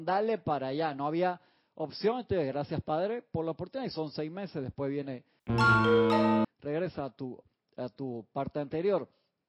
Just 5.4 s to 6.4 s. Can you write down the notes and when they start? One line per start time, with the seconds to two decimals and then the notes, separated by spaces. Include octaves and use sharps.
5.49 A#2
5.58 A5 C#6 F6
5.67 A2
5.84 A#4
6.10 D#5 A5 D#6